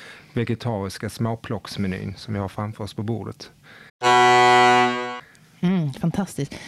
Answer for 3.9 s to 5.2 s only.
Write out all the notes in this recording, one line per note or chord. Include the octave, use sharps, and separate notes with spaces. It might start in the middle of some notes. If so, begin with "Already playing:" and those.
B2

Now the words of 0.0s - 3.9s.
vegetariska småplocksmenyn som vi har framför oss på bordet.